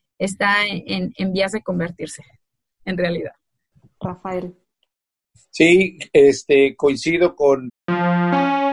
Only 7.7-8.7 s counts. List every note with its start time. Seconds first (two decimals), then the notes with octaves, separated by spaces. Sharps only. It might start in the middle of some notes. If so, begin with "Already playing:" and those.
7.88 F3
8.32 C#4